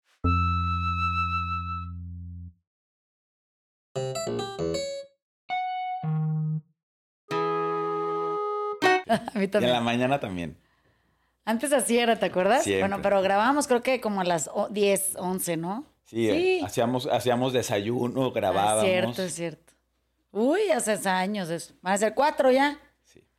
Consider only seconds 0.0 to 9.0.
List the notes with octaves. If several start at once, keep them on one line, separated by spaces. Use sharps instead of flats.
F2 E6
C3
E5
A#1
G4
E2
C#5
F#5
D#3
E3 G#4
D#4 F#4 F#5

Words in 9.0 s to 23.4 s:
¿eh? A mí también. Y en la mañana también. Antes así era, ¿te acuerdas? Siempre. Bueno, pero grabábamos creo que como a las o- 10, 11, ¿no? Sí, eh, hacíamos, hacíamos desayuno, grabábamos. Ah, cierto, es cierto. Uy, hace años eso. Van a ser cuatro ya. Sí.